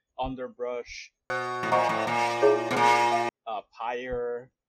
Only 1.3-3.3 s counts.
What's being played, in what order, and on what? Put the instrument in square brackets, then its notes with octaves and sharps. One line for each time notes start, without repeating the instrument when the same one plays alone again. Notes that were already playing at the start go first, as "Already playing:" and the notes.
Already playing: [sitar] B2 [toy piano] C5
[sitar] A2
[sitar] A#2 [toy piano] C5 D#5 F#5 A#5 C#6
[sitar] A2
A#2
[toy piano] E4 G#4 C#5 E5
[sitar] B2
A#2
[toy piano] F5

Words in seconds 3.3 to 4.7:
uh, pyre,